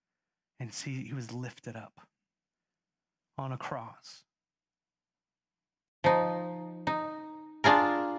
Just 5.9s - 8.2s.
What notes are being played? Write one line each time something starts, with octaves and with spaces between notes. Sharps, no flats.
F3 D#4
D#4
D4 F4 G#4 A#4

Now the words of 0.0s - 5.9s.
And see, he was lifted up on a cross.